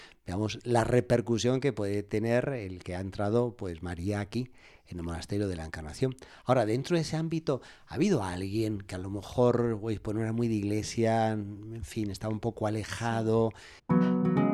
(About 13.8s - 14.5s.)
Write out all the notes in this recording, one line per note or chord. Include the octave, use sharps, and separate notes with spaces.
F#3 B3
F#3
C#3 G#3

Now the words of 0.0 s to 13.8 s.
veamos la repercusión que puede tener el que ha entrado, pues María aquí en el monasterio de la Encarnación. Ahora, dentro de ese ámbito, ¿ha habido alguien que a lo mejor, pues, no era muy de iglesia, en fin, estaba un poco alejado